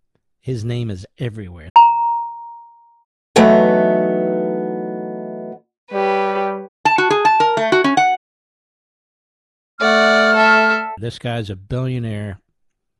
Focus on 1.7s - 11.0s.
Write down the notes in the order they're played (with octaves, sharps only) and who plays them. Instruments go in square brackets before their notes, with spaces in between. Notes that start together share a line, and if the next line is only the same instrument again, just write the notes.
[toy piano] A#5
[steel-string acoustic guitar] E3 F#3 A3 B3 D#4
[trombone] G3 [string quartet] G4 B4 C#5
[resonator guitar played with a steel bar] A5
F#4
G#4
A5
A#4
A3
F#4
C#4
F#5
[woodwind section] A3 F6 [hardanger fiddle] D5 F#5
[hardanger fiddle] A4 E5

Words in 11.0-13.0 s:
This guy's a billionaire